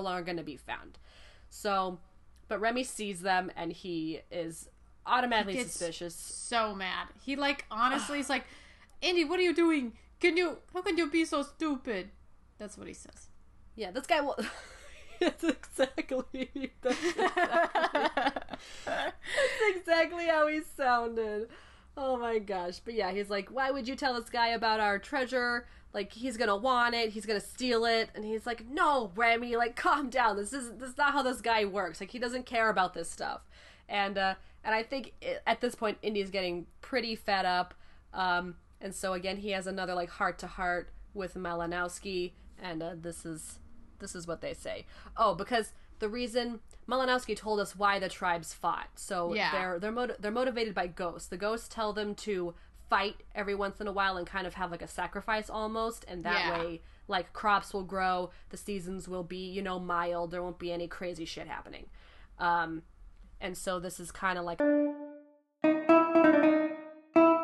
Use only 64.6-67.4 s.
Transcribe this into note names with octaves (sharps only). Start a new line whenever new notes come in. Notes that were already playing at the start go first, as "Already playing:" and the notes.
Already playing: D4
D#4
E4
E4
D#4
D4
D#4
E4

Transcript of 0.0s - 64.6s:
longer going to be found so but Remy sees them and he is automatically He suspicious So mad. He like honestly is like, Andy, what are you doing? Can you? How can you be so stupid? That's what he says. yeah this guy will that's exactly that's exactly, that's exactly how he sounded oh my gosh but yeah he's like why would you tell this guy about our treasure like he's gonna want it he's gonna steal it and he's like no remy like calm down this is this is not how this guy works like he doesn't care about this stuff and uh and i think i at this point indy's getting pretty fed up um and so again he has another like heart to heart with malinowski and uh, this is this is what they say. Oh, because the reason Malinowski told us why the tribes fought. So Yeah. they're they're they're motivated by ghosts. The ghosts tell them to fight every once in a while and kind of have like a sacrifice almost, and that Yeah. way like crops will grow, the seasons will be you know mild. There won't be any crazy shit happening. Um, and so this is kind of like